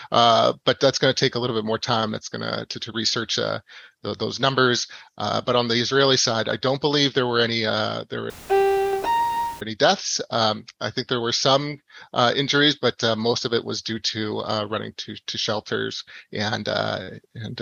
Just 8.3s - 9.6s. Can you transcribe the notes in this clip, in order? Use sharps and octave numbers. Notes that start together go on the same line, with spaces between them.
G4
A#5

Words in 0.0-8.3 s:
uh, but that's going to take a little bit more time. That's going to to research uh, those numbers. Uh, but on the Israeli side, I don't believe there were any uh, there were